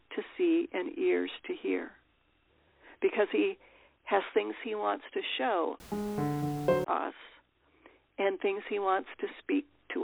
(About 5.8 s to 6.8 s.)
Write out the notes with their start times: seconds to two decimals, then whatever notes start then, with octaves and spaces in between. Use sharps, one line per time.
5.92 G#3
6.18 D3
6.42 D3
6.68 F#3 C5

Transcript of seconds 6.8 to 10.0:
us and things he wants to speak to